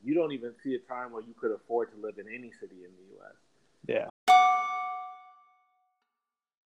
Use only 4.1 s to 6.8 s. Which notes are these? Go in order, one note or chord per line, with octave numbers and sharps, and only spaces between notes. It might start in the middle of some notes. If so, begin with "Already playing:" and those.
F#5 D6